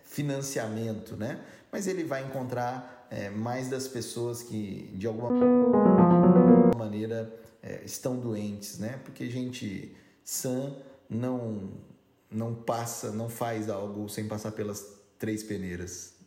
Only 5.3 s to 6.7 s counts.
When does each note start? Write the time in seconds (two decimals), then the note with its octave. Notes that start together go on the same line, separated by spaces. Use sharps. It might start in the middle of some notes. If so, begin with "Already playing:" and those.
Already playing: B3
5.41 B3
5.62 A#3
5.73 G#3
5.85 F#3
5.98 F3
6.11 F3
6.23 F#3
6.35 B3
6.48 A#3